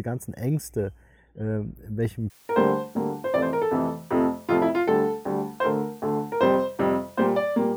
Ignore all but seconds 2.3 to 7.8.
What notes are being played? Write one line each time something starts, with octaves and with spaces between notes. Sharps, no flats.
A#4
D2 D3 G3 A#3 C5
D2 D3 G3 A#3
C5
F2 C3 E3 A3 D5
C5
A#4
A4
F2 C3 E3 A3
F2 C3 F3 A3
F2 C3 F3 A3 F4
E4
F4
D2 D3 G3 A4
D2 D3 G3
C5
D2 D3 A3 A#4
D2 D3 A3
A#4
F2 C3 G3 C5
F2 C3 G3
A#2 G3 A#3 C5
D5
A#2 G3 A#3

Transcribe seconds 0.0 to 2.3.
ganzen Ängste, äh, welchem